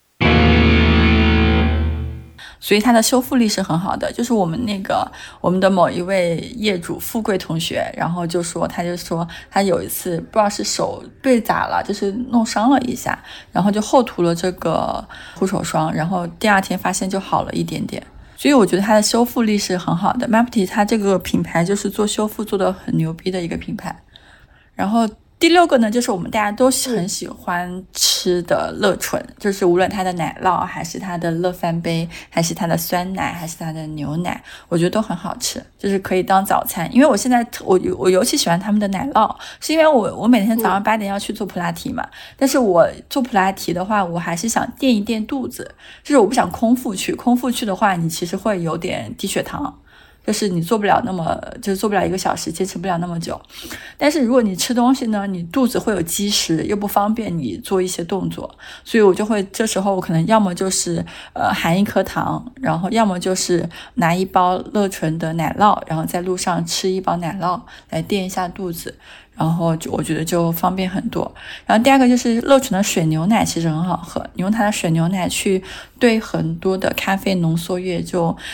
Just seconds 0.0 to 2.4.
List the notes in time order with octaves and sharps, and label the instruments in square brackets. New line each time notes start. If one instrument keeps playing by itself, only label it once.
[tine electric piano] D#2 B2 [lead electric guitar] E3 A3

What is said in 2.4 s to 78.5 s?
所以它的修复力是很好的。就是我们那个我们的某一位业主富贵同学，然后就说他就说他有一次不知道是手被咋了，就是弄伤了一下，然后就厚涂了这个护手霜，然后第二天发现就好了一点点。所以我觉得它的修复力是很好的，Mapti 它这个品牌就是做修复做的很牛逼的一个品牌，然后。第六个呢，就是我们大家都很喜欢吃的乐纯，就是无论它的奶酪，还是它的乐翻杯，还是它的酸奶，还是它的牛奶，我觉得都很好吃，就是可以当早餐。因为我现在我我尤其喜欢他们的奶酪，是因为我我每天早上八点要去做普拉提嘛，但是我做普拉提的话，我还是想垫一垫肚子，就是我不想空腹去，空腹去的话，你其实会有点低血糖。就是你做不了那么，就是做不了一个小时，坚持不了那么久。但是如果你吃东西呢，你肚子会有积食，又不方便你做一些动作，所以我就会这时候我可能要么就是呃含一颗糖，然后要么就是拿一包乐纯的奶酪，然后在路上吃一包奶酪来垫一下肚子。然后就我觉得就方便很多。然后第二个就是乐纯的水牛奶其实很好喝，你用它的水牛奶去兑很多的咖啡浓缩液，就